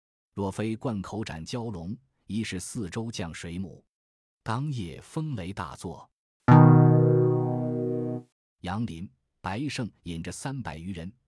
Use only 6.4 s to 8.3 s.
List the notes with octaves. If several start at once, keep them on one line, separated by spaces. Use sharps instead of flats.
B2 D#3